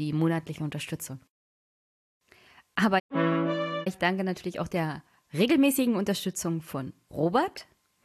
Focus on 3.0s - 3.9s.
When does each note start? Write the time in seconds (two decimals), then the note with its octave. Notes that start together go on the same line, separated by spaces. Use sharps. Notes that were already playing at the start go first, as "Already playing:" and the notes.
3.12 E3 C#4
3.45 D5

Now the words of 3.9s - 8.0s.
ich danke natürlich auch der regelmäßigen Unterstützung von Robert,